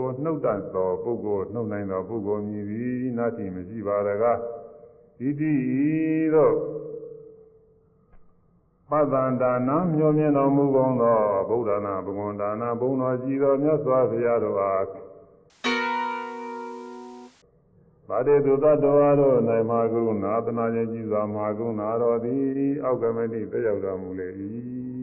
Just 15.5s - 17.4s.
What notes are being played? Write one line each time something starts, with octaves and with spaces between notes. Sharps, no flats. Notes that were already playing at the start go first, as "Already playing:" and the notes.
B3 F#4 A#4